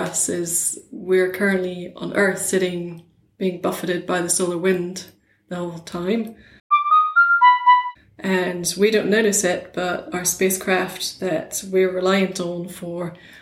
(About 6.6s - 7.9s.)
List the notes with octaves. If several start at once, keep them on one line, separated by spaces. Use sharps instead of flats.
D6
D#6
F6
B5
B5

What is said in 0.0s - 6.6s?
us is we're currently on Earth sitting being buffeted by the solar wind the whole time.